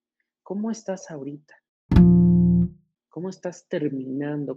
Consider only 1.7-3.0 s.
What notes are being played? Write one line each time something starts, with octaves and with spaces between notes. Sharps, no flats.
D#1 F3